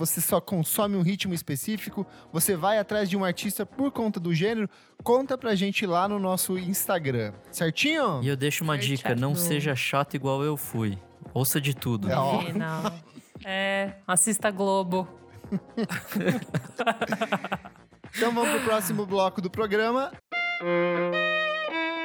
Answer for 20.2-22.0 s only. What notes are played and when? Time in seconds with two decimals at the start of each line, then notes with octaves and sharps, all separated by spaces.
20.30 F5
20.63 F3
21.13 D#5
21.72 E4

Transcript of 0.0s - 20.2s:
Você só consome um ritmo específico? Você vai atrás de um artista por conta do gênero? Conta pra gente lá no nosso Instagram. Certinho? E eu deixo uma Foi dica: não seja chato igual eu fui. Ouça de tudo. É, não. É, assista Globo. Então vamos pro próximo bloco do programa.